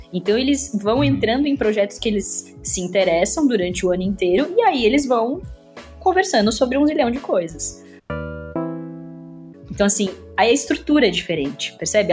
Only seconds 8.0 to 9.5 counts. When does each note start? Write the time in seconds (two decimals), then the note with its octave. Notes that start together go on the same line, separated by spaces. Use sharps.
8.10 D#2 B4 D5 F6
8.56 E3 C4 E4